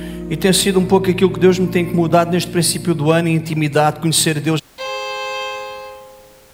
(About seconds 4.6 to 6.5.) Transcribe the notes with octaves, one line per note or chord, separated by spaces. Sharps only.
G#4 C5